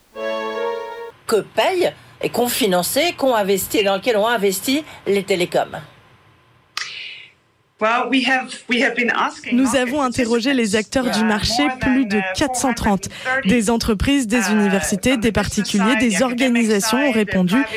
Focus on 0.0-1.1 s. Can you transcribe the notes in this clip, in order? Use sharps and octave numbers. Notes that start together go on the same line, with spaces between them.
A3 E4 A4 C#5
A#4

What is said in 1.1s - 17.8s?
que payent et qu'ont financé, qu'ont investi, dans lesquelles ont investi les télécoms? Nous avons interrogé les acteurs du marché, plus de 430. Des entreprises, des uh, universités, des particuliers, des organisations ont répondu